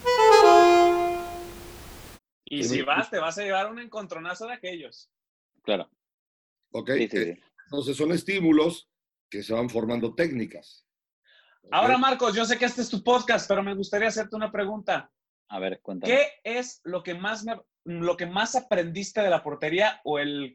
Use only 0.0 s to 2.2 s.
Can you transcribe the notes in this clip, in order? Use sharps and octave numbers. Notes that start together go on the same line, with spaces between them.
B4
A4
G#4
F4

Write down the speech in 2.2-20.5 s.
Y si me- vas, te vas a llevar un encontronazo de aquellos. Claro. ¿Ok? Sí, sí, Eh, sí. Entonces son estímulos que se van formando técnicas. Ahora, Marcos, yo sé que este es tu podcast, pero me gustaría hacerte una pregunta. A ver, cuéntame. ¿Qué es lo que más, me- lo que más aprendiste de la portería o el